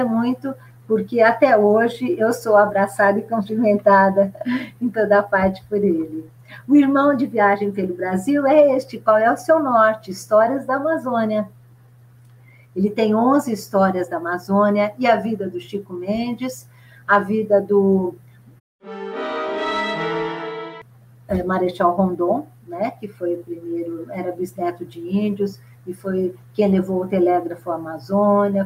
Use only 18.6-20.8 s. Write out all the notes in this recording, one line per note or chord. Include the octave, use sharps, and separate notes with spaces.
G3 A4
B3 C#4 E4 G4 A#4 D#5
G#3 D#4 A4 E5
D3 E3 E4 A4 A#4
E4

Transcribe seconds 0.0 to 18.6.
muito porque até hoje eu sou abraçada e cumprimentada em toda parte por ele. O irmão de viagem pelo Brasil é este, qual é o seu norte? Histórias da Amazônia. Ele tem 11 histórias da Amazônia e a vida do Chico Mendes, a vida do